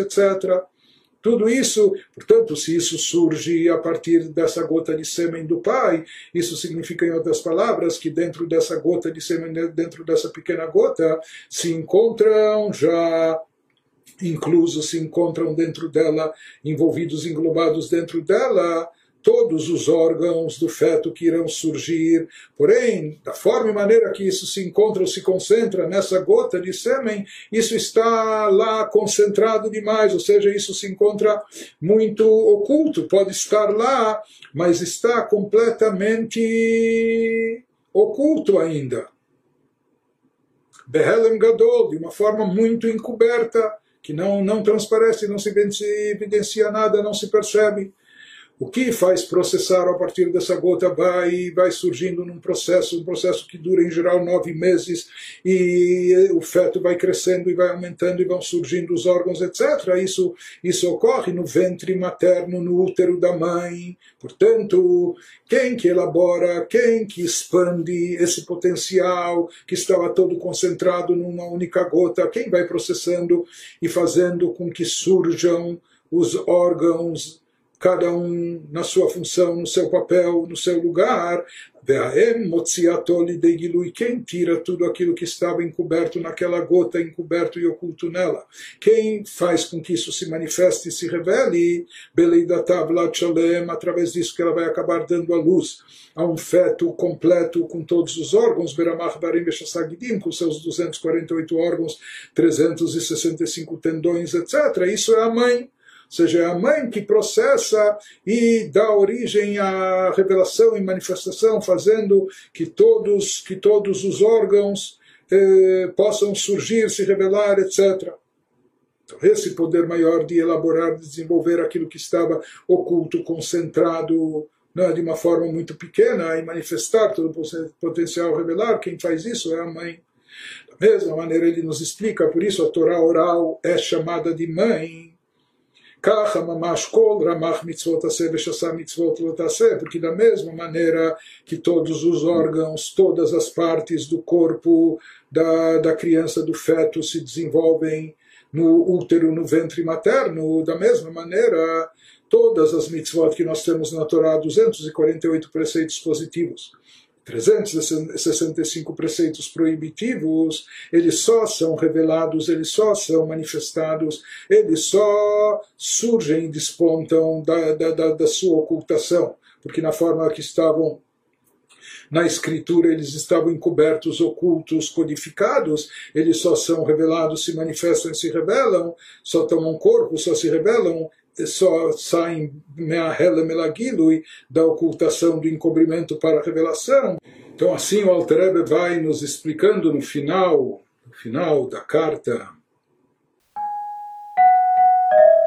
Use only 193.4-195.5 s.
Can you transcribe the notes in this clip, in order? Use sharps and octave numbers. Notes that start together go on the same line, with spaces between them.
G#5
F#5
F#5
D#5
E5